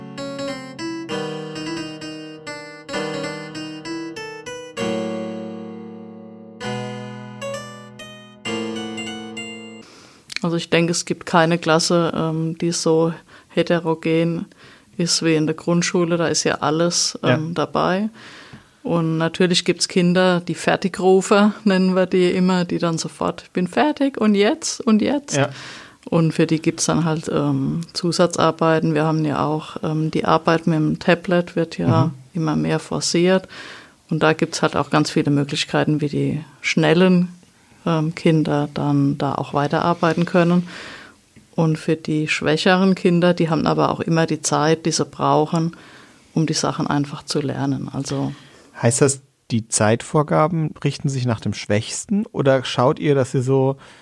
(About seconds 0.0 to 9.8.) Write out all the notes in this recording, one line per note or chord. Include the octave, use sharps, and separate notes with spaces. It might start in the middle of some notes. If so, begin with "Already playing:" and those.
Already playing: C#3 F#3 A3
C#4
C#4
C4
E4
D#3 G3 B3
D#4
E4
D#4
D#4
D4
C#4
D#3 G3 B3 D4
C#4
D4
D#4
E4
A4
B4
A2 F#3 A#3 C#5
B2 G#3 B3
C#5
D5
D#5
A2 F3 A#3 F5
F#5
F5
F#5
F5